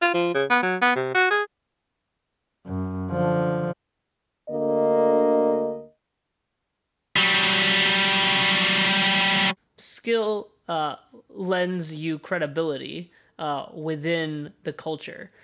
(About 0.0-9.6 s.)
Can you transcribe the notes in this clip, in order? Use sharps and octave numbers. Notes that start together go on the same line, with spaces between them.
F4
F3
C#3
B3
F#3
B3
C3
F#4
G#4
F#2
D3 F3
D2 D3 A#3 D#5
F#3 G3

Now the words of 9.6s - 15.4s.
skill uh, lends you credibility uh, within the culture.